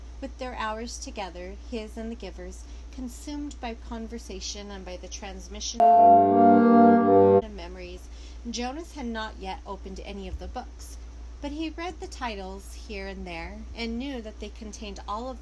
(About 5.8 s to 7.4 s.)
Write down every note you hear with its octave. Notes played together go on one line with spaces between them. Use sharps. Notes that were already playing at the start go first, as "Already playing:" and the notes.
Already playing: A3 F5
G2
A#3
G2
G2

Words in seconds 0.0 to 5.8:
With their hours together, his and the giver's, consumed by conversation and by the transmission